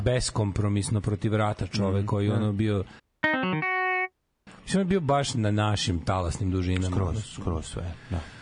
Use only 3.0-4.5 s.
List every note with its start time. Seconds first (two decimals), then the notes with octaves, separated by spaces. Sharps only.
3.24 D#4
3.34 C4
3.43 F#3
3.53 D#3
3.62 F#4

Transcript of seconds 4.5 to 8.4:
mislim on je bio baš na našim talasnim dužinama skroz, skroz sve. Da.